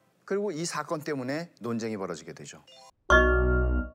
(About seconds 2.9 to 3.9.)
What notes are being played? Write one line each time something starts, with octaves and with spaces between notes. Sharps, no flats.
B1 F#4 D5 D#5 C#6 F6